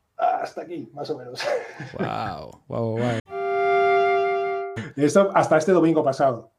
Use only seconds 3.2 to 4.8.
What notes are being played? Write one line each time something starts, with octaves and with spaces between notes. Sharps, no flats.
G4 F5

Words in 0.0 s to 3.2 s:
hasta aquí, más o menos. Wow, wow, wow.